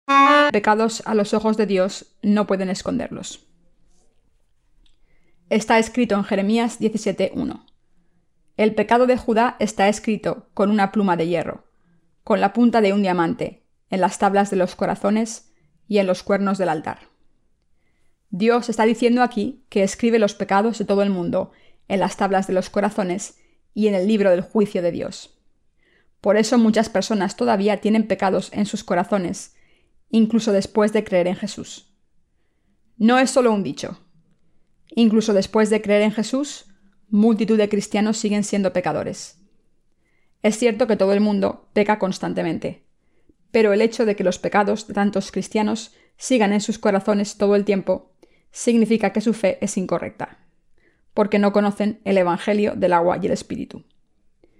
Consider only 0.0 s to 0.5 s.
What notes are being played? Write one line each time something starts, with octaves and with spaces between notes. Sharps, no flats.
C#4
D4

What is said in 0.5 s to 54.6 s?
pecados a los ojos de Dios, no pueden esconderlos. Está escrito en Jeremías 17.1. El pecado de Judá está escrito con una pluma de hierro, con la punta de un diamante, en las tablas de los corazones y en los cuernos del altar. Dios está diciendo aquí que escribe los pecados de todo el mundo en las tablas de los corazones y en el libro del juicio de Dios. Por eso muchas personas todavía tienen pecados en sus corazones, incluso después de creer en Jesús. No es solo un dicho. Incluso después de creer en Jesús, multitud de cristianos siguen siendo pecadores. Es cierto que todo el mundo peca constantemente, pero el hecho de que los pecados de tantos cristianos sigan en sus corazones todo el tiempo significa que su fe es incorrecta, porque no conocen el Evangelio del agua y el Espíritu.